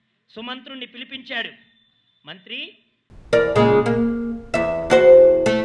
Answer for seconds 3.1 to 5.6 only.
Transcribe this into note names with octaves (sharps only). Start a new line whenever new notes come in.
E2 A#4 D5
A#2 C#3 G#3
A#3
E2 E5
E2 F#4 C5
A3